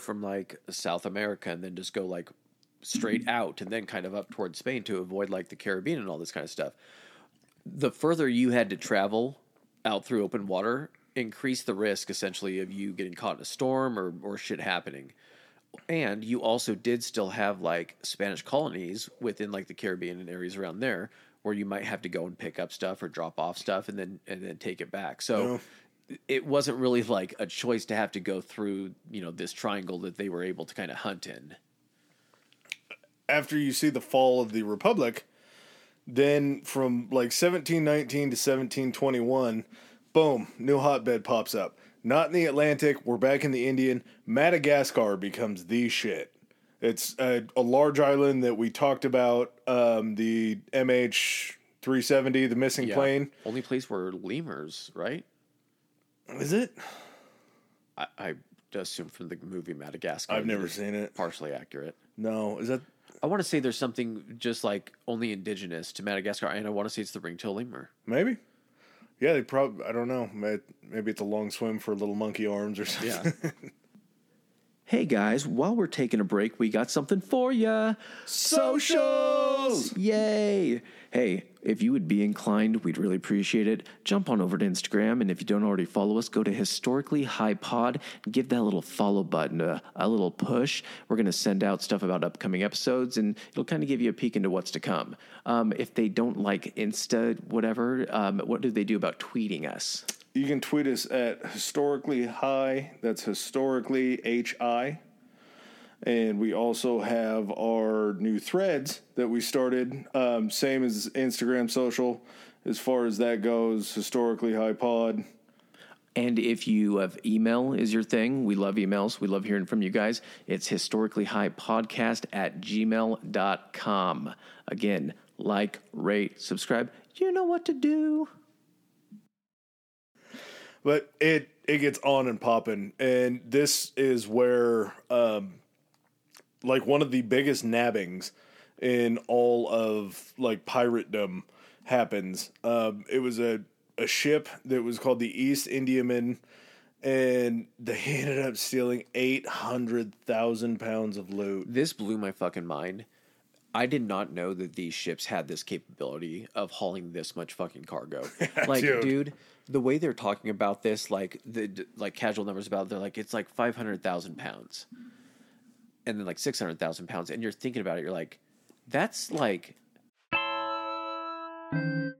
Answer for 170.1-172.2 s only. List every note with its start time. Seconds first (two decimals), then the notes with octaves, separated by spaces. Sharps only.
170.33 E4 C#5 A5 C6 E6
171.72 D#3 E3 C#4 C5 G6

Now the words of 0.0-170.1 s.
from like South America and then just go like straight mm-hmm. out and then kind of up towards Spain to avoid like the Caribbean and all this kind of stuff. The further you had to travel out through open water increased the risk essentially of you getting caught in a storm or or shit happening. And you also did still have like Spanish colonies within like the Caribbean and areas around there where you might have to go and pick up stuff or drop off stuff and then and then take it back. So it wasn't really like a choice to have to go through, you know, this triangle that they were able to kind of hunt in. after you see the fall of the republic then from like 1719 to 1721 boom new hotbed pops up not in the atlantic we're back in the indian madagascar becomes the shit it's a, a large island that we talked about um, the mh 370 the missing plane Only place where lemurs, right? is it I, I assume from the movie Madagascar. I've never seen it. Partially accurate. no is that I want to say there's something just like only indigenous to Madagascar, and I want to say it's the ring-tailed lemur. maybe yeah they probably i don't know maybe it's a long swim for little monkey arms or something Yeah. hey guys, while we're taking a break, we got something for ya. Socials! Yay! Hey, if you would be inclined, we'd really appreciate it. Jump on over to Instagram, and if you don't already follow us, go to Historically High Pod and give that little follow button a, a little push. We're going to send out stuff about upcoming episodes, and it'll kind of give you a peek into what's to come. Um, if they don't like Insta, whatever, um, what do they do about tweeting us? You can tweet us at historically high. That's historically H I. And we also have our new threads that we started, um, same as Instagram social. As far as that goes, historically high pod. And if you have email is your thing, we love emails. We love hearing from you guys. It's historically high podcast at gmail.com. Again, like, rate, subscribe. You know what to do. But it it gets on and popping and this is where um like one of the biggest nabbings in all of like piratedom happens um it was a a ship that was called the east indiaman and they ended up stealing 800,000 pounds of loot This blew my fucking mind. I did not know that these ships had this capability of hauling this much fucking cargo. like, dude. dude. The way they're talking about this, like the like casual numbers about, it, they're like it's like five hundred thousand pounds, and then like six hundred thousand pounds, and you're thinking about it, you're like, that's like,